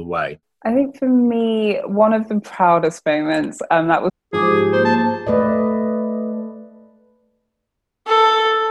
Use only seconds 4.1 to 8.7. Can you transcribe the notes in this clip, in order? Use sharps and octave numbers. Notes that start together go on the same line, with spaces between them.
G#2 F3 G#4 C5 G#5 D6
G4
A#3 C5
A5
A3 B4 D5 D#5
A4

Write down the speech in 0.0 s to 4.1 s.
way? I think for me, one of the proudest moments um, that will